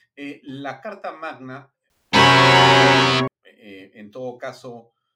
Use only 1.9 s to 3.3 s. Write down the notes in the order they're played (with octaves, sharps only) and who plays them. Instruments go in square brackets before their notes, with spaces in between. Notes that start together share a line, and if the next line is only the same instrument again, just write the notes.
[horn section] F#2 [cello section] C3 C#5 [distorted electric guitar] B3 E4 [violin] A#4 B5